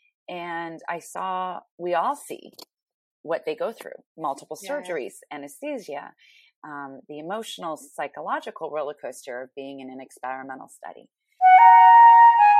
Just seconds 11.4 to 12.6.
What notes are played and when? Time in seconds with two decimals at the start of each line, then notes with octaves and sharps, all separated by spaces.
11.42 F#5
11.58 A#5
12.38 G#5